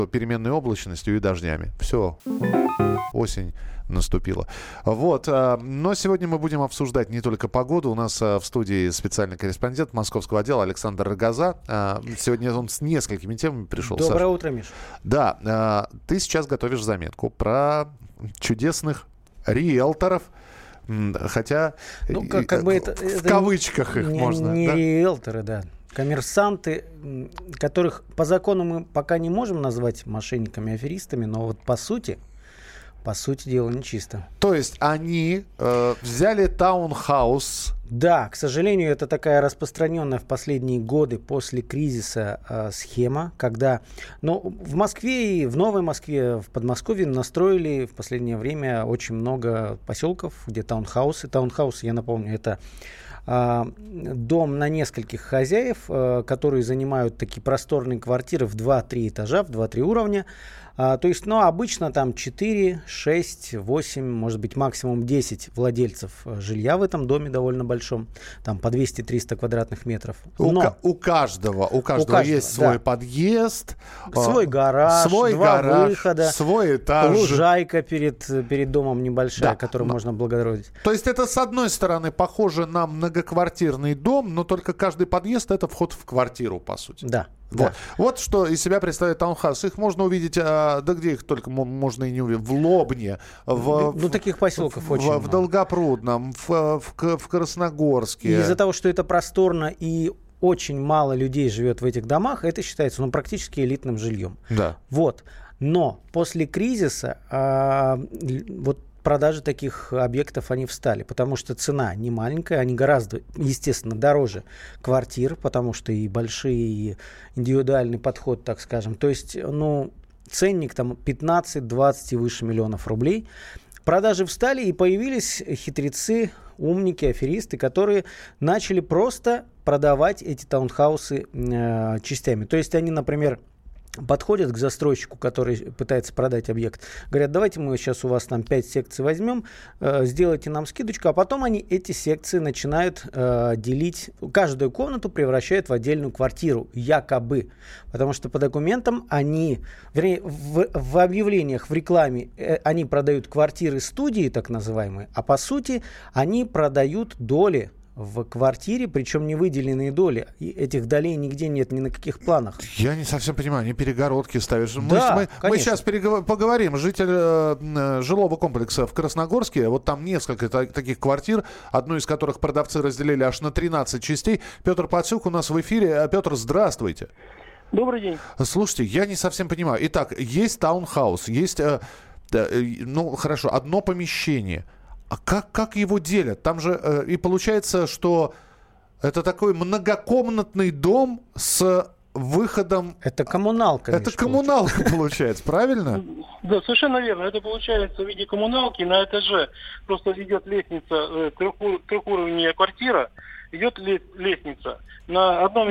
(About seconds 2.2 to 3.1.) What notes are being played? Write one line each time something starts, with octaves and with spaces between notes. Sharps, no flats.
A3 C4
B2 F#3 G#3 B4 A6
C4 C#4 E4 F4 G4 F#5
A5 D#6
C#2 G#2 F4 G4 D#6
F#5 C6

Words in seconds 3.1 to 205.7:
осень наступила. Вот. А, но сегодня мы будем обсуждать не только погоду. У нас а, в студии специальный корреспондент московского отдела Александр Рогоза. А, сегодня он с несколькими темами пришел. Доброе Саша. утро, Миш. Да. Ты сейчас готовишь заметку про чудесных риэлторов– Хотя ну, как, как бы это, в это кавычках их не, можно. Не да? риэлторы, да. Коммерсанты, которых по закону мы пока не можем назвать мошенниками, аферистами, но вот по сути по сути дела, нечисто. То есть они э, взяли таунхаус. Да, к сожалению, это такая распространенная в последние годы после кризиса э, схема, когда, ну, в Москве и в Новой Москве, в Подмосковье настроили в последнее время очень много поселков, где таунхаусы. Таунхаусы, я напомню, это э, дом на нескольких хозяев, э, которые занимают такие просторные квартиры в 2-3 этажа, в 2-3 уровня. А, то есть, ну, обычно там 4, 6, 8, может быть, максимум 10 владельцев э, жилья в этом доме довольно большом. Там по 200-300 квадратных метров. Но, у, у каждого, у каждого, у каждого есть да. свой подъезд, свой гараж, свой два гараж, выхода, свой этаж. Лужайка перед, перед домом небольшая, да, которую но, можно облагородить. То есть это, с одной стороны, похоже на многоквартирный дом, но только каждый подъезд это вход в квартиру, по сути. Да. Вот. Вот что из себя представляет таунхаус. Их можно увидеть, а, да где их только можно и не увидеть, в Лобне, в, ну, таких поселков в, очень в, в Долгопрудном, в, в, в Красногорске. Из-за того, что это просторно и очень мало людей живет в этих домах, это считается ну, практически элитным жильем. Да. Вот. Но после кризиса а, вот продажи таких объектов они встали, потому что цена не маленькая, они гораздо, естественно, дороже квартир, потому что и большие, и индивидуальный подход, так скажем. То есть, ну, ценник там 15, 20 и выше миллионов рублей. Продажи встали, и появились хитрецы, умники, аферисты, которые начали просто продавать эти таунхаусы э, частями. То есть они, например, подходят к застройщику, который пытается продать объект, говорят, давайте мы сейчас у вас там 5 секций возьмем, э, сделайте нам скидочку, а потом они эти секции начинают э, делить, каждую комнату превращают в отдельную квартиру, якобы, потому что по документам они, вернее, в, в объявлениях, в рекламе э, они продают квартиры студии, так называемые, а по сути они продают доли в квартире, причем не выделенные доли. И этих долей нигде нет ни на каких планах. Я не совсем понимаю, они перегородки ставишь. Да, мы, мы, мы сейчас переговор, поговорим. Житель э, э, жилого комплекса в Красногорске, вот там несколько та- таких квартир, одну из которых продавцы разделили аж на 13 частей. Петр Пацюк у нас в эфире. Э, Петр, здравствуйте. Добрый день. Слушайте, я не совсем понимаю. Итак, есть таунхаус, есть, э, э, ну хорошо, одно помещение– а как, как его делят? Там же э, и получается, что это такой многокомнатный дом с выходом... Это коммуналка. Это Миш, коммуналка получается, правильно? Да, совершенно верно. Это получается в виде коммуналки на этаже. Просто идет лестница, э, трехуровневая квартира, идет лестница. На одном